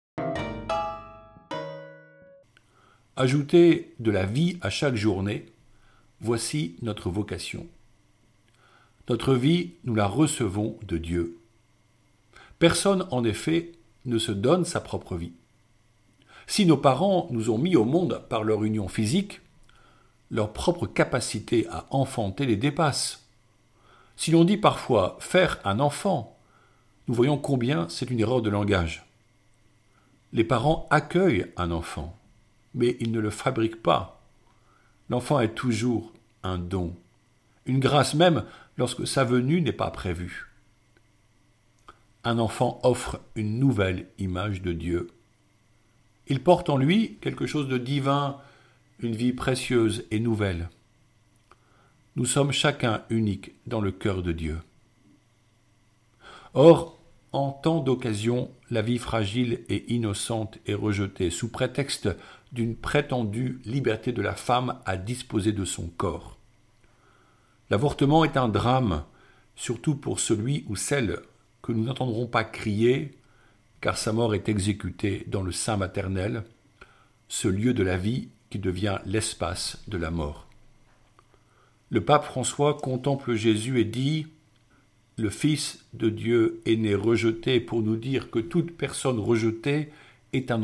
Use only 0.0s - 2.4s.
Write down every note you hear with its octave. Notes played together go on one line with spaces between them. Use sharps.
C3 D#3 E3 E5 F5
G1 A2 D#4 A#4 D5 A#6
G#4 E5 G#5 D6 E6
D#3 D#4 B4 C#5